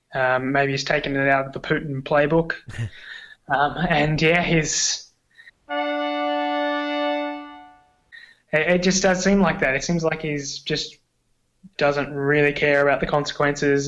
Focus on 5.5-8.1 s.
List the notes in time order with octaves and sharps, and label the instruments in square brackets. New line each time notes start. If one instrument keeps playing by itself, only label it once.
[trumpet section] D4 D5 F#5